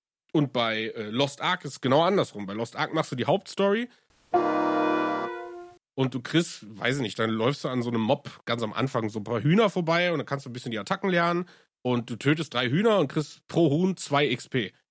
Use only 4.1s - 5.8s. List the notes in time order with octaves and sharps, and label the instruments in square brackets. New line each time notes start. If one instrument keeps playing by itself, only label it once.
[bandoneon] C3 G3 A#3 [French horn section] D#4 [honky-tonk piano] F4 [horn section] A#4 B4